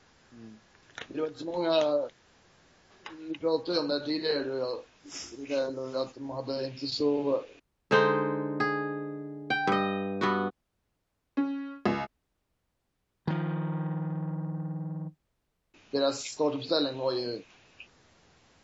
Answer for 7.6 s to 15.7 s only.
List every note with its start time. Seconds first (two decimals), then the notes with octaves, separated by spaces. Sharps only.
7.91 D3 G#3 D#4 C5
8.60 G#4
9.50 G5
9.67 G2 D#5
10.21 G2 B3 F#4
11.37 C#4
11.86 C#2
13.27 D#3 F3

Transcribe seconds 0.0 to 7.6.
Mm. det var inte så många... Vi pratade om det tidigare du och jag. Att de hade inte så...